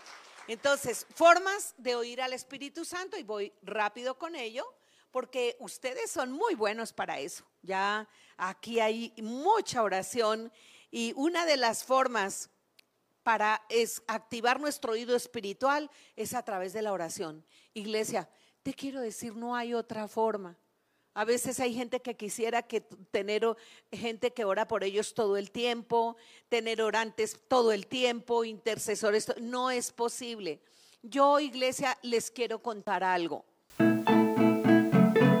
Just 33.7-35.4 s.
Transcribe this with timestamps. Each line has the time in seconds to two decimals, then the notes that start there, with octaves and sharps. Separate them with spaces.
33.80 B2 A3 E4
34.07 B2 A3 E4 A4 A5
34.36 B2 A3 E4
34.64 B2 A3 E4
34.92 C#3 F#3 A3
35.16 A4
35.20 C#3 F#3 A3 B3 B4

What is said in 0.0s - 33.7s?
Entonces, formas de oír al Espíritu Santo y voy rápido con ello porque ustedes son muy buenos para eso. Ya aquí hay mucha oración y una de las formas para es activar nuestro oído espiritual es a través de la oración. Iglesia, te quiero decir, no hay otra forma. A veces hay gente que quisiera que tener gente que ora por ellos todo el tiempo, tener orantes todo el tiempo, intercesores, no es posible. Yo, iglesia, les quiero contar algo.